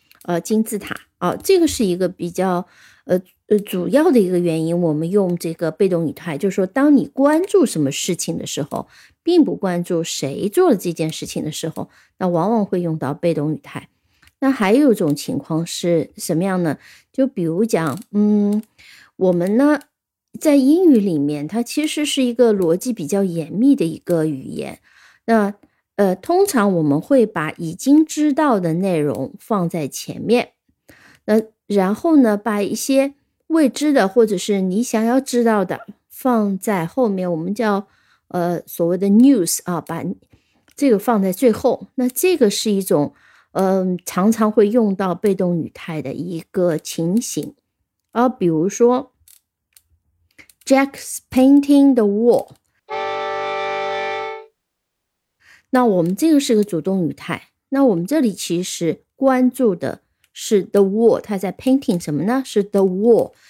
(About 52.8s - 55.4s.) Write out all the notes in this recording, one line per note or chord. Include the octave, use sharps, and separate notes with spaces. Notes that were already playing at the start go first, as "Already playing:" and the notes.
G4 A4 D5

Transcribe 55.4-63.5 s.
那我们这个是个主动语态。那我们这里其实关注的 是 the wall，它在 painting 什么呢？是 the wall。